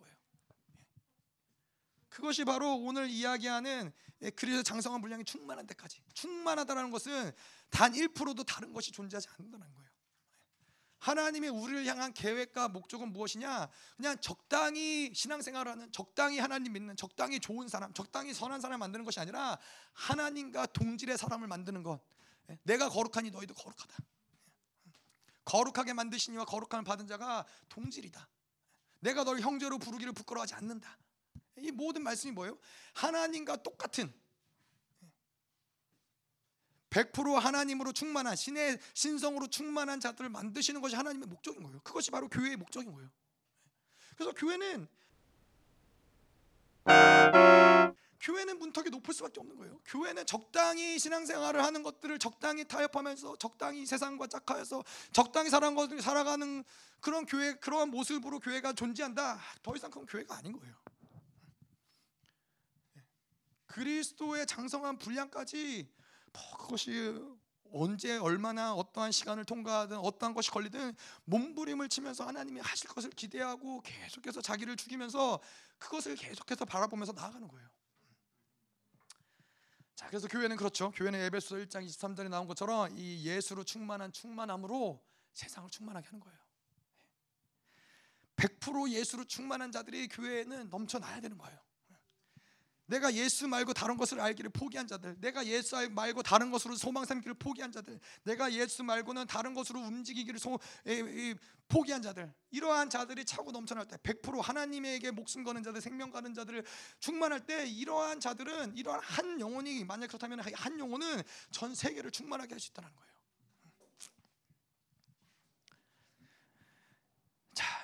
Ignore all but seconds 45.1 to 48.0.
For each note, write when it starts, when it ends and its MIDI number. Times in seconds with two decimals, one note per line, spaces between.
46.87 47.26 42
46.87 47.26 51
46.87 47.26 77
46.87 47.26 78
47.32 47.82 54
47.32 47.82 61
47.32 47.82 65
47.32 47.82 76